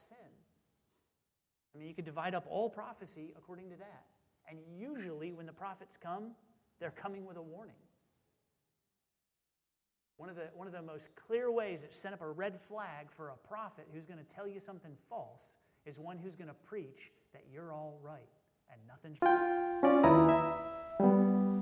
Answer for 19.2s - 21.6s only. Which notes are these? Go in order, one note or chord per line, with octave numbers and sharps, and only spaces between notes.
F4 G5
C#4 F4 D5
D#2 E4 B4 A#5 D#6
E5
G3 B3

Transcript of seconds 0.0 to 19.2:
sin. I mean, you could divide up all prophecy according to that. And usually, when the prophets come, they're coming with a warning. One of the, one of the most clear ways that set up a red flag for a prophet who's going to tell you something false is one who's going to preach that you're all right and nothing's